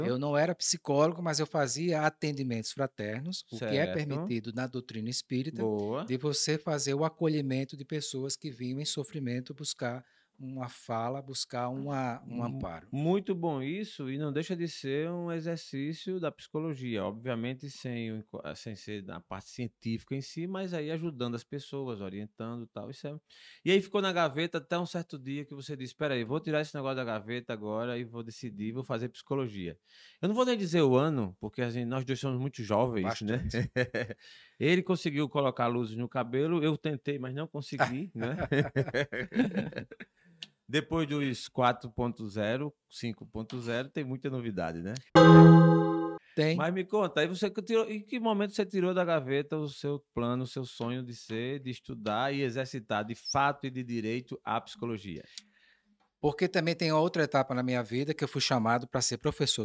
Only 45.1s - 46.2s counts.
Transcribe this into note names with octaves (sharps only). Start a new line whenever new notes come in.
E3 G#4 C5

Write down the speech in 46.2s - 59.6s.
Tem. Mas me conta, aí você tirou, em que momento você tirou da gaveta o seu plano, o seu sonho de ser, de estudar e exercitar de fato e de direito a psicologia? Porque também tem outra etapa na minha vida que eu fui chamado para ser professor